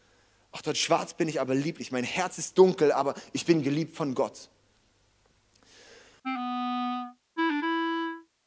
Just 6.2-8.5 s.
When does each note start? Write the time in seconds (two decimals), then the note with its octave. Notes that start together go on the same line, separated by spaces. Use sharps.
6.26 C4
6.36 B3
7.38 E4
7.50 D4
7.62 E4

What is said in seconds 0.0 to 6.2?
Auch dort schwarz bin ich aber lieblich. Mein Herz ist dunkel, aber ich bin geliebt von Gott.